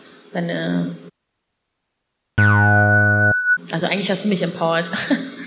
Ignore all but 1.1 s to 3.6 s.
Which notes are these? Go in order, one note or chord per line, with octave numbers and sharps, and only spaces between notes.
G#2 F#6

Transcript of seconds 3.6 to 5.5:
Also eigentlich hast du mich empowered.